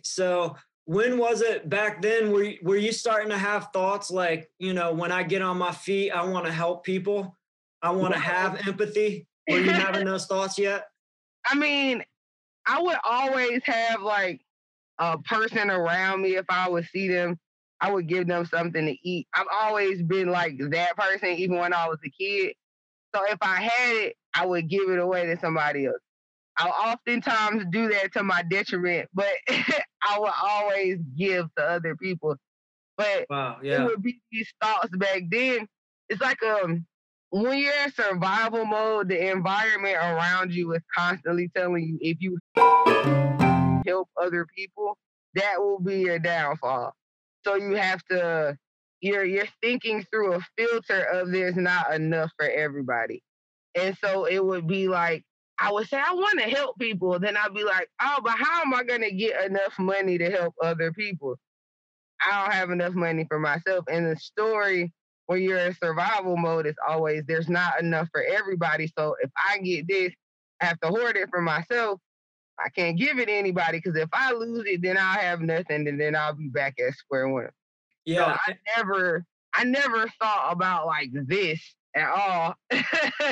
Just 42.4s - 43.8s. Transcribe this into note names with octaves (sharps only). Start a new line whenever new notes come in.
A#4 C5 F#5 G5 B5
E4 G4 A4 B4 C#5 D#5
C#3 D4
F2 C3 G5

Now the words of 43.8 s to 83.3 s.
help other people, that will be your downfall. So you have to you're you're thinking through a filter of there's not enough for everybody. And so it would be like I would say I want to help people. Then I'd be like, oh, but how am I going to get enough money to help other people? I don't have enough money for myself. And the story when you're in survival mode is always there's not enough for everybody. So if I get this, I have to hoard it for myself. I can't give it to anybody because if I lose it, then I'll have nothing, and then I'll be back at square one. Yeah, so I never, I never thought about like this at all.